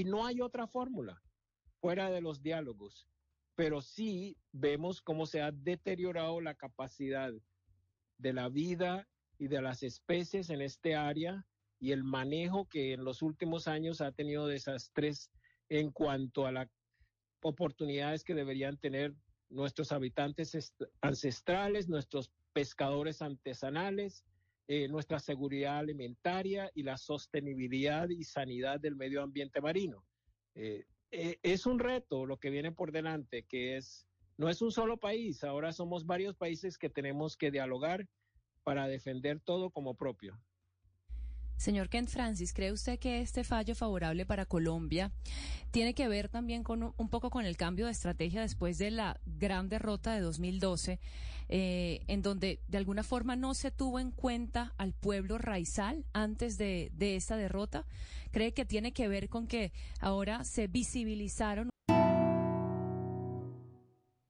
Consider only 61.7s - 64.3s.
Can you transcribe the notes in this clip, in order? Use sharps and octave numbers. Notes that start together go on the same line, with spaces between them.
F#2 B2 E4 F#4 A5